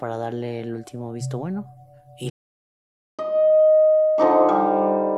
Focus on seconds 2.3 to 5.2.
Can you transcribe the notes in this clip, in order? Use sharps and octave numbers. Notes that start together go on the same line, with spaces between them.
D#5
D3 F3 D#4 D6
G3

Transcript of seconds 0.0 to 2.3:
para darle el último visto bueno, y